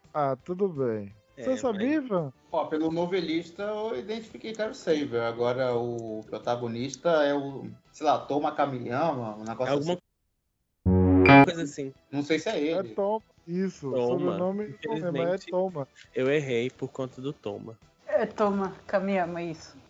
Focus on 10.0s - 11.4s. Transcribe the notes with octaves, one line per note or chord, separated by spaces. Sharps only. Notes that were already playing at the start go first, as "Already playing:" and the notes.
F#2
C#3 D7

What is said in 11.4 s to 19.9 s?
coisa assim. Não sei se é É ele. Toma. Isso, Toma. sobrenome mas é Infelizmente. Toma. Eu errei por conta do Toma. É, toma, Kamiyama, isso.